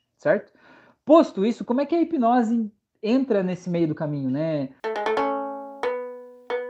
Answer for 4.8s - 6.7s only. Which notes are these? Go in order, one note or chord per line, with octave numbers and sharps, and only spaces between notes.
A3
G#3
A3
A3 C#4
B3
B3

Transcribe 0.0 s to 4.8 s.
certo? Posto isso, como é que a hipnose entra nesse meio do caminho, né?